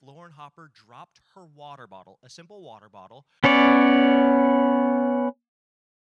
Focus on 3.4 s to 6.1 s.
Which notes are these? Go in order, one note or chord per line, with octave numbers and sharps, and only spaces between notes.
B3 C#4 C#5 D5